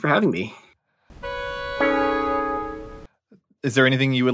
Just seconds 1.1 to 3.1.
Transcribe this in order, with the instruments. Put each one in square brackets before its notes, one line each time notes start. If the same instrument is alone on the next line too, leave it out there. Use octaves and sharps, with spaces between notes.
[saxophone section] B4 C#5
[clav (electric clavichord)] C#4 [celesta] D#4 A4 E6 [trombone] G#4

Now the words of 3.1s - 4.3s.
Is there anything you would